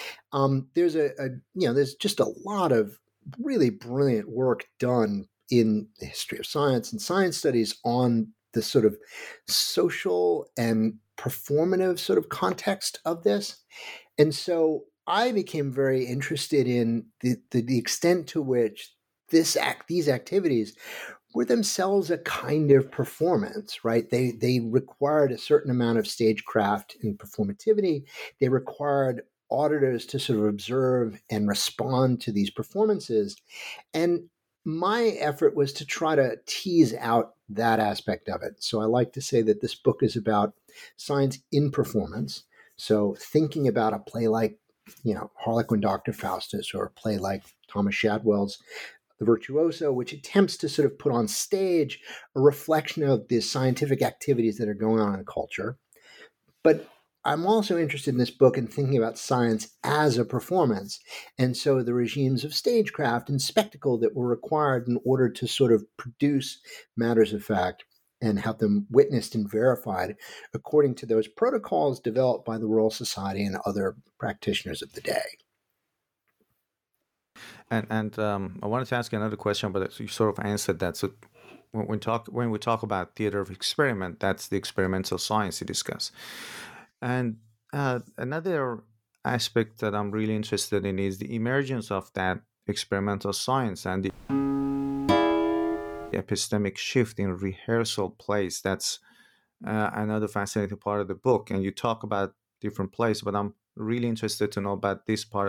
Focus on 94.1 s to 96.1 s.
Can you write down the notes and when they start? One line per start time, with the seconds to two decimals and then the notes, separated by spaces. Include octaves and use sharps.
94.29 C#3
95.09 E4 G#4 D5 F5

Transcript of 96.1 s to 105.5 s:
epistemic shift in rehearsal plays. That's uh, another fascinating part of the book. And you talk about different plays, but I'm really interested to know about this part